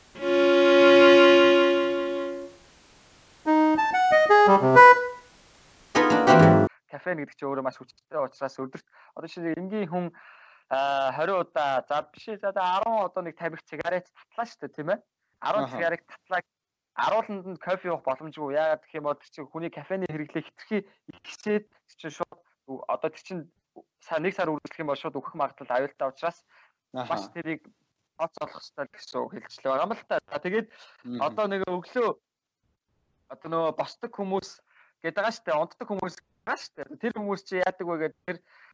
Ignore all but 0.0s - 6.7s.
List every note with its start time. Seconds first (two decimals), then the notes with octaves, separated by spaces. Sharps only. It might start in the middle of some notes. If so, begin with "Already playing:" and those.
0.20 C#4 F4
3.46 D#4
3.78 A5
3.94 F#5
4.12 D#5
4.30 G#4
4.47 G3
4.61 C3
4.75 B4
5.95 B3 D#4 F4 A4 D#5 G#5
6.10 A#3 D4
6.27 E3 A#3 C4 E4 F#4 G4
6.39 G#2 F#3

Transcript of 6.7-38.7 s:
кафе гэдэг чинь өөрөө маш хүчтэй учраас өдөрт одоо шинэ энгийн хүн 20 удаа за биш за 10 одоо нэг тамхи сигарет татлаа шүү дээ тийм ээ 10 сигарет татлаа арууланд нь кофе уух боломжгүй яагаад гэх юм бол чи хүний кафений хэрэглээ хэтэрхий ихсээд чинь шууд одоо тэр чинь нэг сар үргэлжлэх юм бол шууд өгөх магадлал аюултай учраас бас тэрийг тооц олох хэрэгтэй гэсэн хэлжлээ байгаа юм л та. Тэгээд одоо нэг өглөө одоо нөгөө босдог хүмүүс гэдэг байгаа шүү дээ. Унтдаг хүмүүс байгаа шүү дээ. Тэр хүмүүс чи яадаг вэ гэдэг тэр